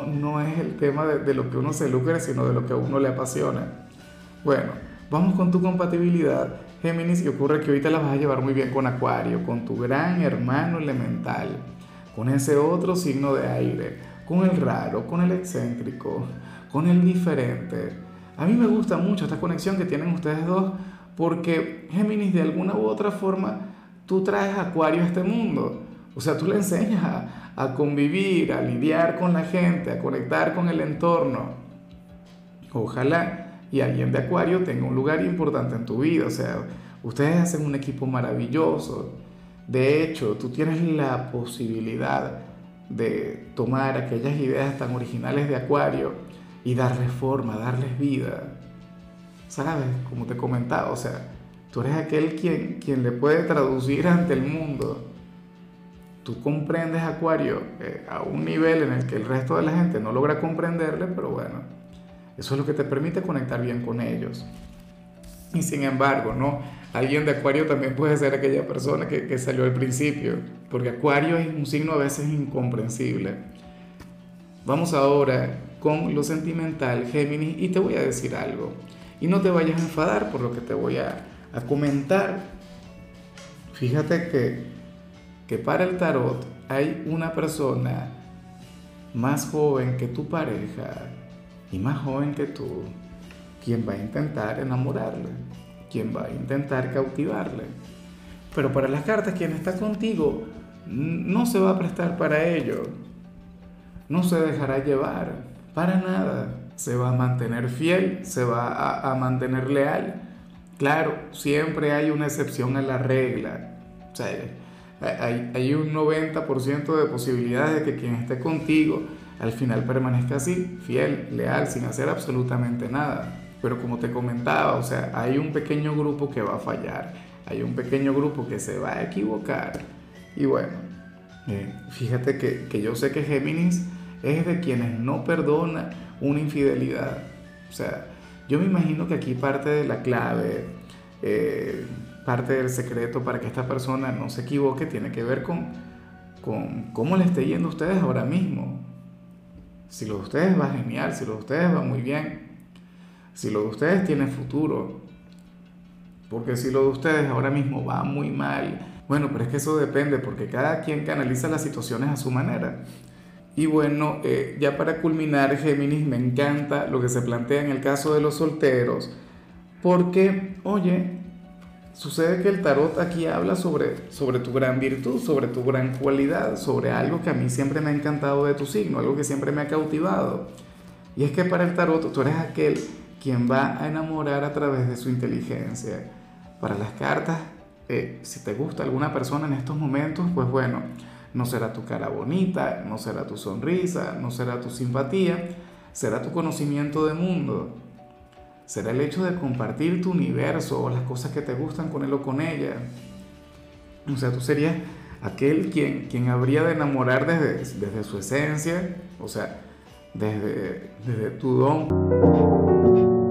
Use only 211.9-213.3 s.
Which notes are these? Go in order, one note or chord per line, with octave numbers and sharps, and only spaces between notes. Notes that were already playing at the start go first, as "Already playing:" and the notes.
Already playing: F#2 D#3 F#3
B4
F2 D3 F3 A#4
A4
G4
F#4
A#2 F#3 F#4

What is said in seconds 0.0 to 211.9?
no es el tema de, de lo que uno se lucre, sino de lo que a uno le apasiona. Bueno, vamos con tu compatibilidad Géminis, y ocurre que ahorita la vas a llevar muy bien con Acuario, con tu gran hermano elemental, con ese otro signo de aire, con el raro, con el excéntrico, con el diferente. A mí me gusta mucho esta conexión que tienen ustedes dos porque Géminis de alguna u otra forma tú traes Acuario a este mundo. O sea, tú le enseñas a, a convivir, a lidiar con la gente, a conectar con el entorno. Ojalá y alguien de Acuario tenga un lugar importante en tu vida. O sea, ustedes hacen un equipo maravilloso. De hecho, tú tienes la posibilidad de tomar aquellas ideas tan originales de Acuario y darles forma, darles vida. ¿Sabes? Como te comentaba, o sea, tú eres aquel quien, quien le puede traducir ante el mundo. Tú comprendes Acuario eh, a un nivel en el que el resto de la gente no logra comprenderle, pero bueno, eso es lo que te permite conectar bien con ellos. Y sin embargo, ¿no? Alguien de Acuario también puede ser aquella persona que, que salió al principio, porque Acuario es un signo a veces incomprensible. Vamos ahora con lo sentimental, Géminis, y te voy a decir algo. Y no te vayas a enfadar por lo que te voy a, a comentar. Fíjate que, que para el tarot hay una persona más joven que tu pareja y más joven que tú, quien va a intentar enamorarle, quien va a intentar cautivarle. Pero para las cartas, quien está contigo no se va a prestar para ello, no se dejará llevar, para nada, se va a mantener fiel, se va a, mantener leal. Claro, siempre hay una excepción a la regla. O sea, hay, hay un 90% de posibilidades de que quien esté contigo al final permanezca así, fiel, leal, sin hacer absolutamente nada. Pero como te comentaba, o sea, hay un pequeño grupo que va a fallar, hay un pequeño grupo que se va a equivocar. Y bueno, eh, fíjate que, yo sé que Géminis es de quienes no perdona una infidelidad. O sea, yo me imagino que aquí parte de la clave, eh, parte del secreto para que esta persona no se equivoque tiene que ver con, con cómo le esté yendo a ustedes ahora mismo. Si lo de ustedes va genial, si lo de ustedes va muy bien, si lo de ustedes tiene futuro, porque si lo de ustedes ahora mismo va muy mal, bueno, pero es que eso depende, porque cada quien canaliza las situaciones a su manera. Y bueno, eh, ya para culminar, Géminis, me encanta lo que se plantea en el caso de los solteros, porque, oye, Sucede que el tarot aquí habla sobre, sobre tu gran virtud, sobre tu gran cualidad, sobre algo que a mí siempre me ha encantado de tu signo, algo que siempre me ha cautivado. Y es que para el tarot tú eres aquel quien va a enamorar a través de su inteligencia. Para las cartas, eh, si te gusta alguna persona en estos momentos, pues bueno, no será tu cara bonita, no será tu sonrisa, no será tu simpatía, será tu conocimiento de mundo será el hecho de compartir tu universo o las cosas que te gustan con él o con ella. O sea, tú serías aquel quien, quien habría de enamorar desde, desde su esencia, o sea, desde, desde tu don